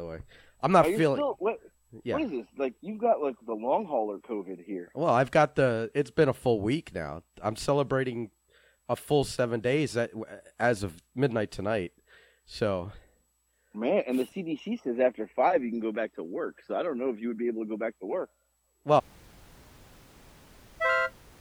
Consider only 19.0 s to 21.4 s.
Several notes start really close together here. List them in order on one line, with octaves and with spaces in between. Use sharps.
E5 C5 F6